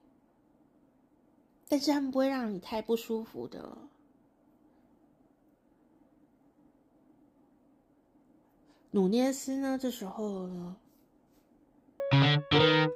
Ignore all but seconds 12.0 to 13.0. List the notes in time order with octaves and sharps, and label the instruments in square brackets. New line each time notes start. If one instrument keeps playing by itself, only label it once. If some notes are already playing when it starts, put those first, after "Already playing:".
Already playing: [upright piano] C#5
[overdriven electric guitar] C#3
D3
[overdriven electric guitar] D3 [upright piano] A#4
[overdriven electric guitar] D#3 [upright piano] B4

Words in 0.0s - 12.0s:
但是他们不会让你太不舒服的。努涅斯呢，这时候呢，